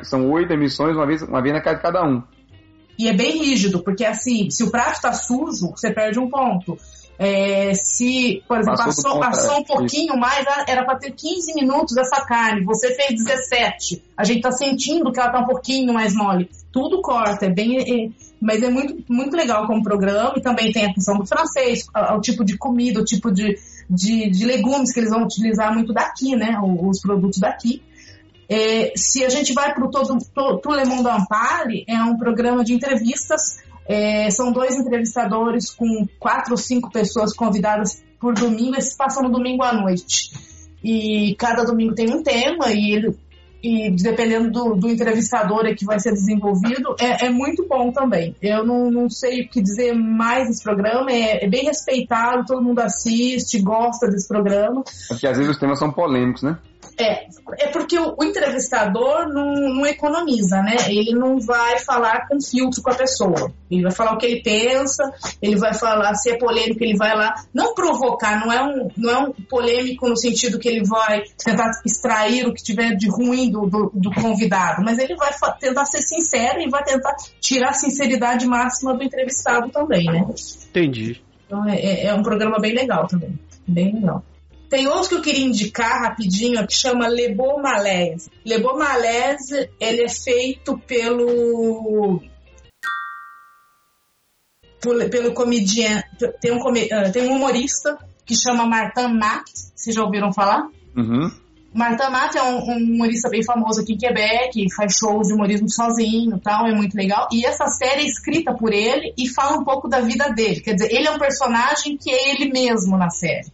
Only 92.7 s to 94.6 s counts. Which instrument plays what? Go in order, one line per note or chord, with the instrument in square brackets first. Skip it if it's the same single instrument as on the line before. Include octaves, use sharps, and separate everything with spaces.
[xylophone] D6 E6 F6 G6 A#6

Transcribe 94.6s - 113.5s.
pelo comediante, tem um, ah, tem um humorista que chama Martin Matt, vocês já ouviram falar? Uhum. Marta Mata é um, um, humorista bem famoso aqui em Quebec, faz shows de humorismo sozinho tal, é muito legal. E essa série é escrita por ele e fala um pouco da vida dele. Quer dizer, ele é um personagem que é ele mesmo na série.